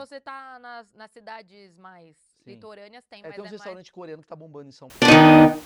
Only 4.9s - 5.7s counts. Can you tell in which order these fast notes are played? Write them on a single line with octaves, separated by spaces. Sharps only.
D4 B3 D#4 D#3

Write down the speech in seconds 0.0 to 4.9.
você tá nas, nas cidades mais Sim. litorâneas, tem, É, mas tem uns é mais, restaurantes coreanos que tá bombando em São